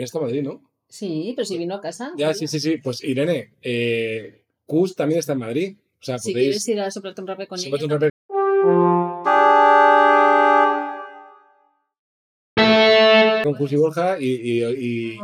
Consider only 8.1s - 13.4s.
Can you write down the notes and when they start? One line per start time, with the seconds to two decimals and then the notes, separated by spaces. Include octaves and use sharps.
8.31 G4
8.63 F3
9.26 D4 G4 G#4
12.58 A4 E5